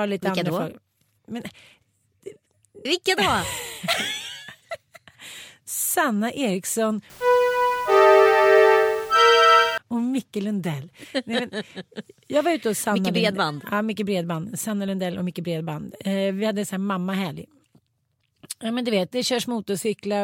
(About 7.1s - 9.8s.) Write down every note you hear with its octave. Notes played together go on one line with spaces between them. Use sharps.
B4
G4 A4 D#5
A#4 E5 E6 G6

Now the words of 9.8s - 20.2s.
och Micke Lundell. Nej, men, jag var ute hos Sanna Micke Bredband. Ja, Micke Bredband. Sanna Lundell och Micke Bredband. Eh, vi hade så här mammahelg. Ja men du vet det körs motorcyklar